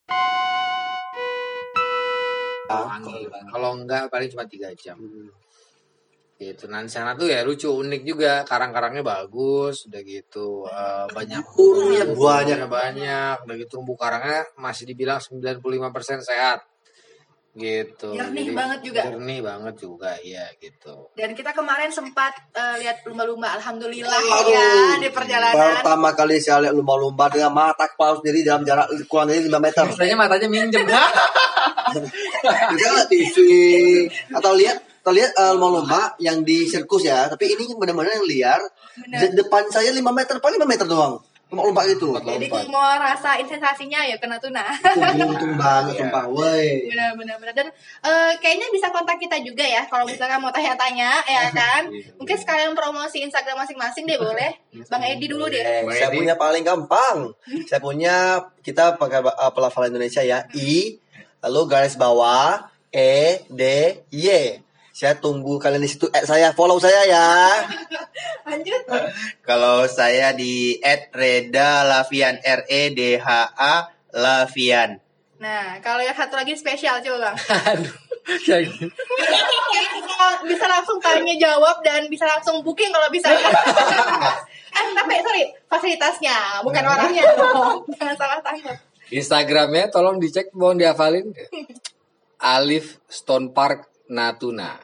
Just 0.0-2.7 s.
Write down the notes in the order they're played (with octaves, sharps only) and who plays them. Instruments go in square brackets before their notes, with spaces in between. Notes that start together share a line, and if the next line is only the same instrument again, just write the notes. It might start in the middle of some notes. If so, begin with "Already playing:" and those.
[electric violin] F#5 [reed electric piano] C6
[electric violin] B4
[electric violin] B4 [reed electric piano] E6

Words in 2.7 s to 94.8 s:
Kalau angin. Kalau enggak paling cuma tiga jam gitu. Nah di sana tuh ya lucu unik juga karang-karangnya bagus, udah gitu eh, banyak Burungnya banyak. banyak, udah gitu terumbu karangnya masih dibilang 95% sehat gitu. Jernih Jadi, banget juga. Jernih banget juga, iya gitu. Dan kita kemarin sempat eh, lihat lumba-lumba, alhamdulillah Aduh. ya di perjalanan. pertama kali saya lihat lumba-lumba dengan mata kepala sendiri dalam jarak kurang dari 5 meter. Rasanya matanya minjem. Kita lihat TV atau lihat atau lihat eh, lumba-lumba yang di sirkus ya, tapi ini benar-benar yang liar. Benar. Di depan saya 5 meter, paling 5 meter doang. Lumba-lumba gitu. Jadi mau rasain sensasinya ya ke Natuna. Itu beruntung banget sumpah, woi. benar benar benar dan eh, kayaknya bisa kontak kita juga ya kalau misalkan mau tanya-tanya ya kan mungkin sekalian promosi Instagram masing-masing deh boleh bang Edi dulu deh Eh, Bang saya Edi. punya paling gampang. saya punya kita pakai uh, pelafalan Indonesia ya. I lalu garis bawah E D Y. Saya tunggu kalian di situ. Eh, saya follow saya ya. lanjut Kalau saya di @reda lavian R E D H A Lavian. nah kalau yang satu lagi spesial coba bang Aduh. Kayak bisa, bisa langsung tanya jawab dan bisa langsung booking kalau bisa eh tapi sorry fasilitasnya bukan orangnya dong jangan salah tangkap Instagramnya tolong dicek, mohon dihafalin. Alif Stone Park Natuna.